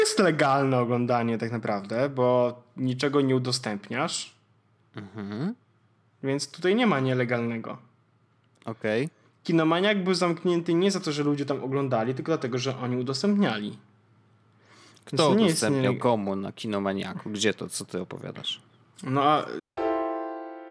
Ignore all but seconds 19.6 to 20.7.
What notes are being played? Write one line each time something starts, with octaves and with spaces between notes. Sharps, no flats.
E4 F4 G4 A4 C5